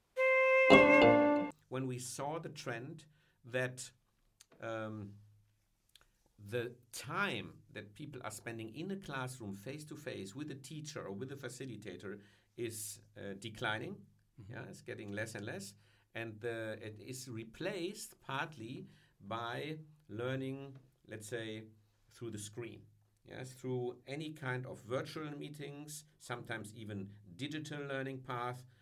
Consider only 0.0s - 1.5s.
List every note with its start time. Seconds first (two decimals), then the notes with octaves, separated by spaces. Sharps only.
0.17 C5
0.71 E2 C3 D4 C#6
1.02 A#2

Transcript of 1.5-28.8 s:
when we saw the trend that um, the time that people are spending in a classroom face to face with a teacher or with a facilitator is uh, declining. Yeah, it's getting less and less, and uh, it is replaced partly by learning, let's say, through the screen. Yes, through any kind of virtual meetings, sometimes even digital learning path.